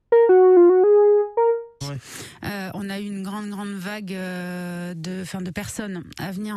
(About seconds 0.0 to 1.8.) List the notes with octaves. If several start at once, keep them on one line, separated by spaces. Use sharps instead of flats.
A#4
F#4
F4
F#4
G#4
A#4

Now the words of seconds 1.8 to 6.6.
Ouais. Euh, on a eu une grande grande vague euh, de, fin, de personnes à venir.